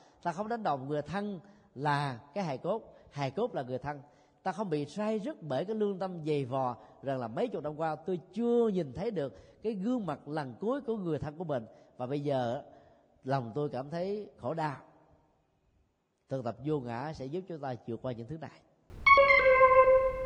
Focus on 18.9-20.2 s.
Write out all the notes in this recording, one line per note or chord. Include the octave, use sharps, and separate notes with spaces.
C#6
C#5
C6
C5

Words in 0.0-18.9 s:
Ta không đánh đồng người thân là cái hài cốt hài cốt là người thân ta không bị sai rứt bởi cái lương tâm dày vò rằng là mấy chục năm qua tôi chưa nhìn thấy được cái gương mặt lần cuối của người thân của mình. Và bây giờ, lòng tôi cảm thấy khổ đau. Thực tập vô ngã sẽ giúp chúng ta vượt qua những thứ này.